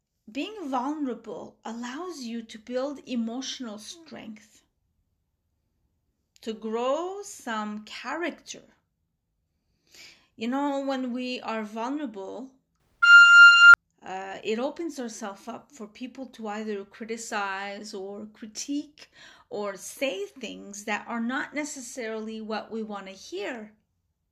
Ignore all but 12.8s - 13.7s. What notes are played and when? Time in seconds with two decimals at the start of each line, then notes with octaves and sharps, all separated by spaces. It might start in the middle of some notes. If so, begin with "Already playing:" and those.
13.03 F6